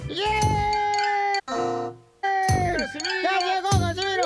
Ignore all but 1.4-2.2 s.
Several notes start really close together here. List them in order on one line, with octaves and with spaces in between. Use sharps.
C4 A#3 A#2 D3